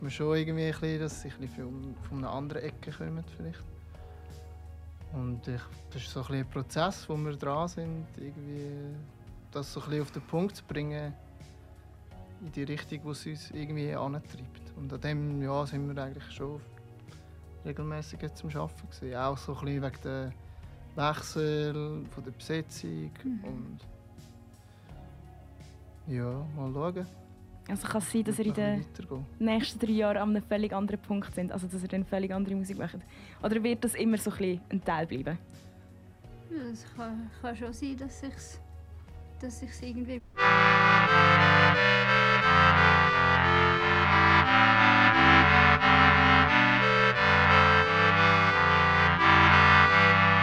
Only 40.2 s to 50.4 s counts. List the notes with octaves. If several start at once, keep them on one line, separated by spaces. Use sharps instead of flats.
A2 E3 G3 G4 B4
G2 D3 F3 A4 C5
B4 D5
B2 G3 B4 D5
A4 C5
F2 D3 F3 A4 C5
G4 B4
F2 C3 F3
F4 A4
F2 D3 G3
E4 G4
A2 G3 C4
B3 D4
E2 D3 G3 C4 E4
B3
E2 D3 G3 C4
C4
B2 G3 B3 D4
A4 C5
F2 D3 G3 B4 D5
A4 C5
G2 E3 G3
G4 B4
F2 D3 F3
F2 D3 G3 E4 G4
G4 B4
G2 E3 G3